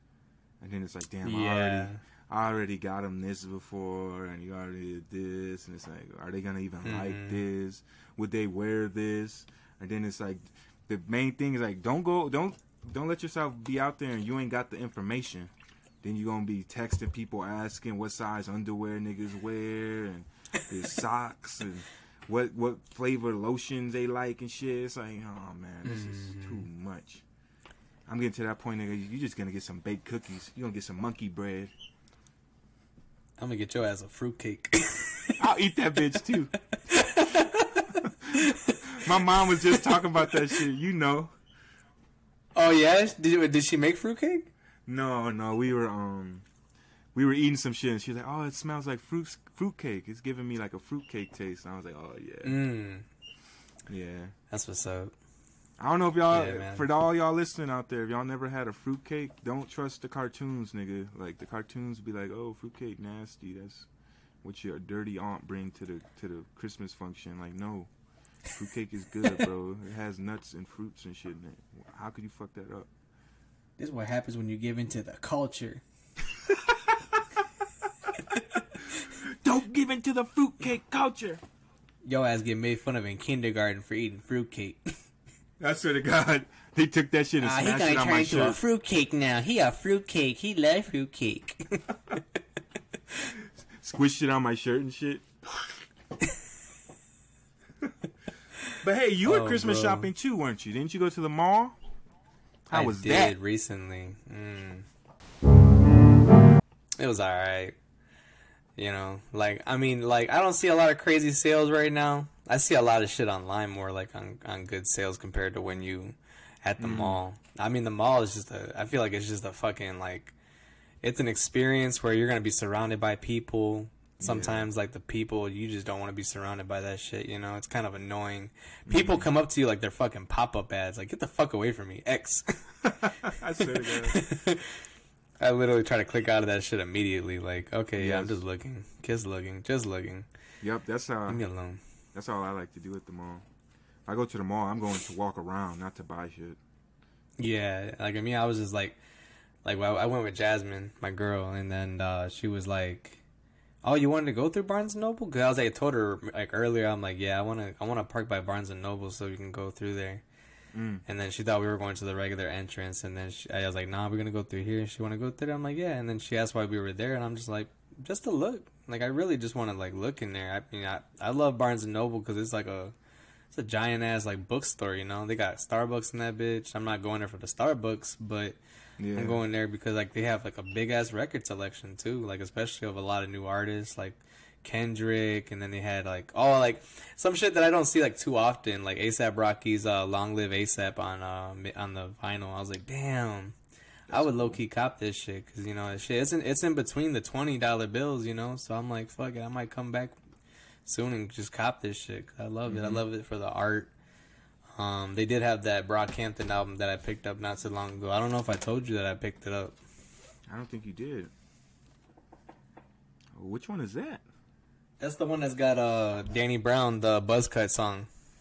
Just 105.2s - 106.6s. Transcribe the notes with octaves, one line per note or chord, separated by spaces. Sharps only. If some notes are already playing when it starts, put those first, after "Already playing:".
C#2 G2
D#2 A2 D3
A2 D3 F#3 G3 A3 A#3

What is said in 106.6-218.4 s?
It was all right. You know, like I mean, like I don't see a lot of crazy sales right now. I see a lot of shit online more like on on good sales compared to when you at Mm. the mall. I mean, the mall is just a. I feel like it's just a fucking like. It's an experience where you're gonna be surrounded by people. Sometimes, like the people, you just don't want to be surrounded by that shit. You know, it's kind of annoying. People Mm. come up to you like they're fucking pop up ads. Like, get the fuck away from me, X. I swear to. I literally try to click out of that shit immediately. Like, okay, yeah, I'm just looking, just looking, just looking. Yep, that's how. Leave me alone. That's all I like to do at the mall. If I go to the mall, I'm going to walk around, not to buy shit. Yeah, like I mean, I was just like, like well, I went with Jasmine, my girl, and then uh, she was like, "Oh, you wanted to go through Barnes and Noble?" Because I was like, I told her like earlier, I'm like, "Yeah, I want to, I want to park by Barnes and Noble so we can go through there." Mm. And then she thought we were going to the regular entrance, and then she, I was like, "Nah, we're gonna go through here." She want to go through there. I'm like, "Yeah." And then she asked why we were there, and I'm just like, "Just to look." Like I really just want to like look in there. I mean, I I love Barnes and Noble because it's like a it's a giant ass like bookstore. You know, they got Starbucks in that bitch. I'm not going there for the Starbucks, but Yeah. I'm going there because like they have like a big ass record selection too. Like especially of a lot of new artists like Kendrick, and then they had like oh like some shit that I don't see like too often, like ASAP Rocky's uh, "Long Live ASAP" on uh on the vinyl. I was like, damn. I would low key cop this shit because you know shit it's in it's in between the twenty dollar bills, you know. So I'm like, fuck it, I might come back soon and just cop this shit. I love it. I love it for the art. Um, they did have that Brockhampton album that I picked up not so long ago. I don't know if I told you that I picked it up. I don't think you did. Which one is that? That's the one that's got uh Danny Brown, the Buzzcut song.